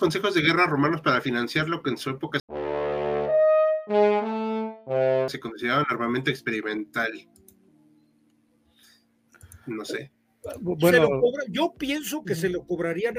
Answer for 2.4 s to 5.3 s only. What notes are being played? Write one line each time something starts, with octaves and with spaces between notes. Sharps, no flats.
D2
D#5
G#3
A3
C3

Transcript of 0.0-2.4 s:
consejos de guerra romanos para financiar lo que en su época